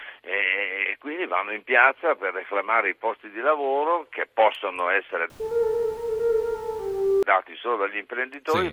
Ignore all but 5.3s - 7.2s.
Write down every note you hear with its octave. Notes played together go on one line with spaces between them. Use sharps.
A4
A#4
A4
A#4
A4
A#4
A4
A#4
A4
A#4
A4
G4